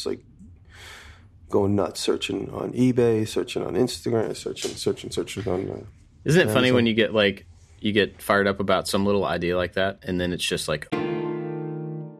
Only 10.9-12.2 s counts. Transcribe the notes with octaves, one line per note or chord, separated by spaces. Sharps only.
D#3 A3 D4 F4